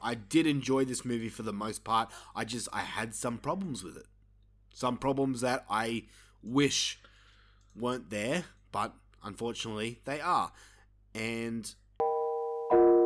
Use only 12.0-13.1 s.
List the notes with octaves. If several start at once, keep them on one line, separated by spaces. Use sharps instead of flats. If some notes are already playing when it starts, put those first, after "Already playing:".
Already playing: A#4 D#5 G5 B5
F4 A#4 D#5 F#5 B5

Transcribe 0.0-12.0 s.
I did enjoy this movie for the most part. I just I had some problems with it. Some problems that I wish weren't there, but unfortunately they are. And